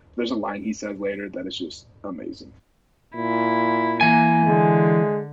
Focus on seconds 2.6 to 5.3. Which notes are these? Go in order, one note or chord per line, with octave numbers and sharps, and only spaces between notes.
A#2 E4
E3 A#3 G#5
D3 G#3